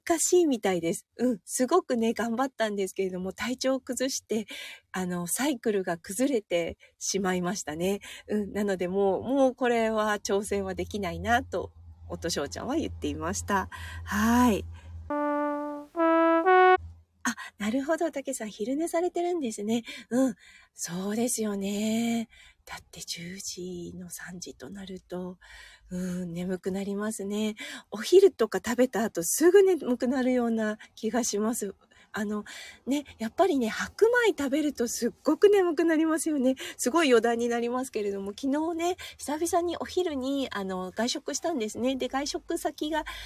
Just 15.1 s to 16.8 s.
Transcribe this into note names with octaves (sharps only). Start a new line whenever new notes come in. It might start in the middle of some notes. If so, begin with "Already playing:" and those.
Already playing: D4
E4
F#4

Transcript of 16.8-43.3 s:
あ、なるほど、竹さん、昼寝されてるんですね。うん。そうですよね。だって10時の3時となると、うん、眠くなりますね。お昼とか食べた後すぐ眠くなるような気がします。あの、ね、やっぱりね、白米食べるとすっごく眠くなりますよね。すごい余談になりますけれども、昨日ね、久々にお昼に、あの、外食したんですね。で、外食先が